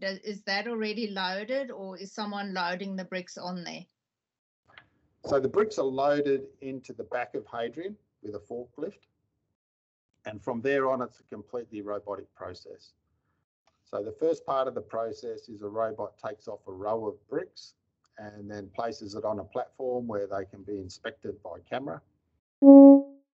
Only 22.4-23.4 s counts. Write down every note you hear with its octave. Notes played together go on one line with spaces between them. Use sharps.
C#4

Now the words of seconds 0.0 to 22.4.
Does, is that already loaded, or is someone loading the bricks on there? So the bricks are loaded into the back of Hadrian with a forklift, and from there on, it's a completely robotic process. So the first part of the process is a robot takes off a row of bricks and then places it on a platform where they can be inspected by camera